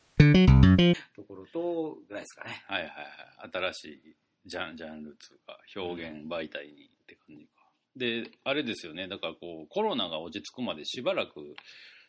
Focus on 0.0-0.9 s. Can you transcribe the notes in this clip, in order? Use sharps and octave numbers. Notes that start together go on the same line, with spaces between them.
D3
F#3
C2
F#2
F3